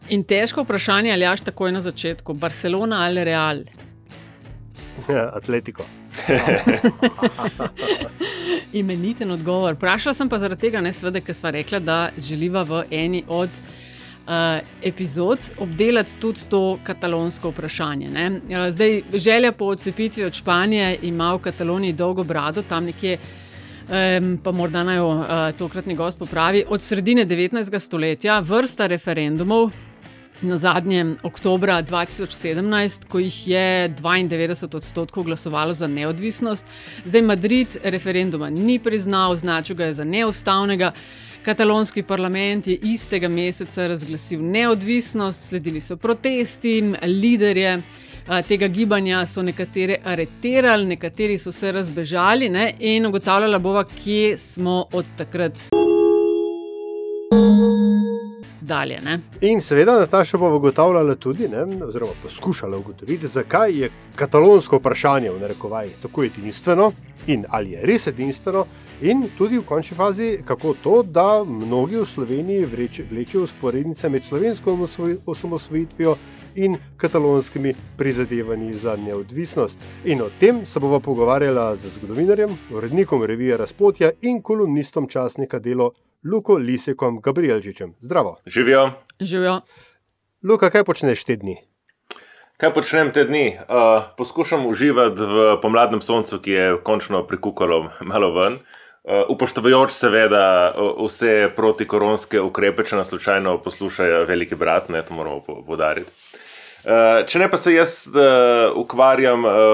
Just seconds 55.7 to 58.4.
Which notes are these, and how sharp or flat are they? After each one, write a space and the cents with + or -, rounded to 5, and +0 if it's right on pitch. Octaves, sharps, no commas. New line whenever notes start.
F4 -35 G#4 +0
G#3 +0 A#4 +0